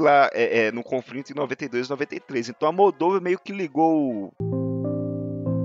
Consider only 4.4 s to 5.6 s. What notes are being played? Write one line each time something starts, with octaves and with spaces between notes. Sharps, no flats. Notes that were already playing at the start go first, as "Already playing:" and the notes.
Already playing: A2 E3 G4
C4 C5
D4 D5
A2 E3 C4 C5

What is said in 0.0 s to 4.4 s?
lá é, é, no conflito em 92, 93. Então a Moldova meio que ligou,